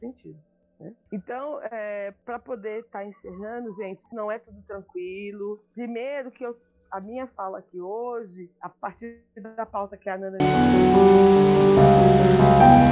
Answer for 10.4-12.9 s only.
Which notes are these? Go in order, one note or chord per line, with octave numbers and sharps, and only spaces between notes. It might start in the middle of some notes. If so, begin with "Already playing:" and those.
Already playing: D3 F#3 F#5
E2
F#3
G3
G3
D3
G3
C#2
F#3
F#3
C#2
E2 G5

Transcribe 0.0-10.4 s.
sentidos. Né? Então, é, para poder estar tá encerrando, gente, não é tudo tranquilo. Primeiro que eu, a minha fala aqui hoje, a partir da pauta que a Nana